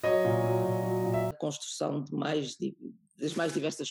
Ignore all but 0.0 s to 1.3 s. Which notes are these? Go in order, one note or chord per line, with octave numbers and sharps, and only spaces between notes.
F#3 C#5 D#5
A#2
F#3
A#2
F#3
A#2
E5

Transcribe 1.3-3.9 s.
construção de mais, das mais diversas